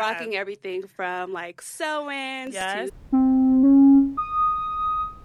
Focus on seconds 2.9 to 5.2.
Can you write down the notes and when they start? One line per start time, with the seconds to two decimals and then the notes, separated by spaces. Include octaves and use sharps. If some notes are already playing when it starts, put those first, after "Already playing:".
3.12 C4
3.63 C#4
4.17 D#6